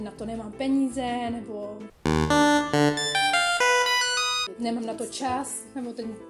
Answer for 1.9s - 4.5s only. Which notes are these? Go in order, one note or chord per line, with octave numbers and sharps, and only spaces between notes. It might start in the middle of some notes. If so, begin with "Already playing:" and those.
D#2
D4
D3
A6
G5
F5
B4
B5
F#6
D#6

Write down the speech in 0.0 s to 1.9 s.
na to nemám peníze, nebo